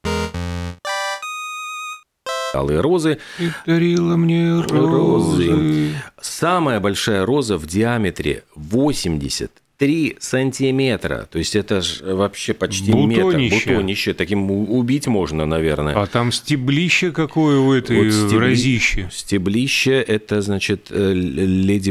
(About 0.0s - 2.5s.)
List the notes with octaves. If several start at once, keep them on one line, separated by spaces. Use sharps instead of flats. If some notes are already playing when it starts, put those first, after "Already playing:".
E2 G#3 A#4
F2
D5 G5 B5
D#6
C5 E5